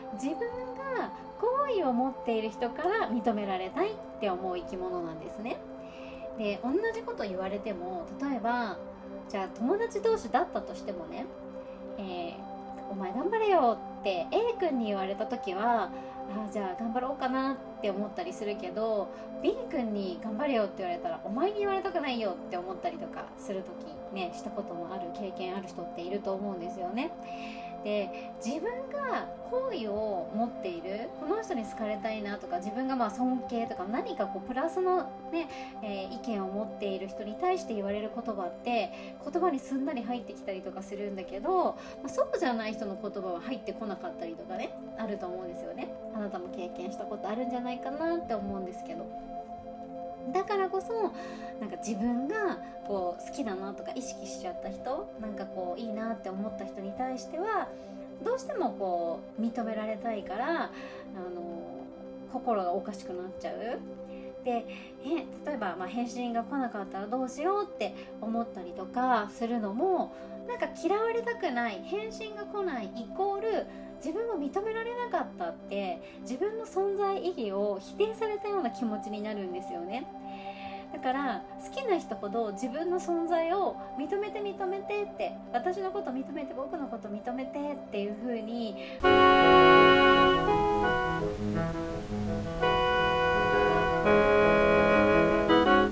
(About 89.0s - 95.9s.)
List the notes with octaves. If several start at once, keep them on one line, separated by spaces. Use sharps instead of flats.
G#2 C#4 F#4
G#2
E3
E3
G#2
G#2
E3
E3
G#2 E4 G#4
G#2
E3 F#4 B4
E3
G#2
G#2
E3
E3
G#2
G#2
E3
E3
G#2 F#4 B4
G#2
E3
E3
G#2
G#2
E3
E3
G#2 G#3 C#4
G#2
E3
E3
G#2
G#2
E3
E3
G#2 B3 E4
G#2 C#4 F#4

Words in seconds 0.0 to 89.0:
自分が好意を持っている人から認められたいって思う生き物なんですね。で同じこと言われても例えばじゃあ友達同士だったとしてもね、えー お前頑張れよって A 君に言われた時は あじゃあ頑張ろうかなって思ったりするけど B 君に頑張れよって言われたらお前に言われたくないよって思ったりとかする時ねしたこともある経験ある人っていると思うんですよね。で自分が好意を持っているこの人に好かれたいなとか自分がまあ尊敬とか何かこうプラスのね、えー、意見を持っている人に対して言われる言葉って言葉にすんなり入ってきたりとかするんだけど、まあ、そうじゃない人の言葉は入ってこなかったりとかねあると思うんですよねあなたも経験したことあるんじゃないかなって思うんですけど。だからこそなんか自分がこう好きだなとか意識しちゃった人なんかこういいなって思った人に対してはどうしてもこう認められたいからあの心がおかしくなっちゃう。で例えば、まあ、返信が来なかったらどうしようって思ったりとかするのもなんか嫌われたくない返信が来ないイコール自分を認められなかったって自分の存在意義を否定されたような気持ちになるんですよね。だから好きな人ほど自分の存在を認めて認めてって私のこと認めて僕のこと認めてっていう風に